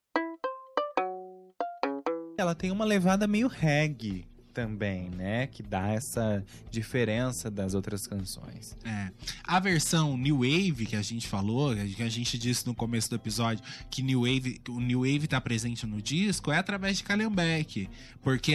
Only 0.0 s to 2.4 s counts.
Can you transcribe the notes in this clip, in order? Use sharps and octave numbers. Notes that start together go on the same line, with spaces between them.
E4
C5
D5
F#3
F5
C#3
E3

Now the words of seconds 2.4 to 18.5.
ela tem uma levada meio reggae também, né? Que dá essa diferença das outras canções. É. A versão New Wave que a gente falou, que a gente disse no começo do episódio, que New Wave, o New Wave tá presente no disco, é através de Calhambeck. Porque